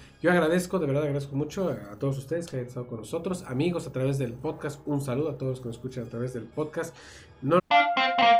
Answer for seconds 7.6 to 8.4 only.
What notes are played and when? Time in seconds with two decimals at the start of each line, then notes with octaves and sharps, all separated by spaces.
7.71 D4 F5
7.97 C4
8.18 C4
8.22 A#3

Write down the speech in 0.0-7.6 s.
Yo agradezco, de verdad agradezco mucho a todos ustedes que hayan estado con nosotros, amigos a través del podcast. Un saludo a todos los que nos escuchan a través del podcast. No